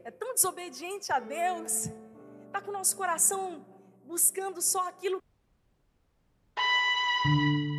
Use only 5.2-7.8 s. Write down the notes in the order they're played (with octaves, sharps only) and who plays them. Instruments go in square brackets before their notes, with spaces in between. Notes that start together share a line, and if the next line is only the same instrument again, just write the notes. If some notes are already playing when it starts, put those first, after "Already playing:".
[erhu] B5
[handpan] D3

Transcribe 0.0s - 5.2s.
é tão desobediente a Deus, está com o nosso coração buscando só aquilo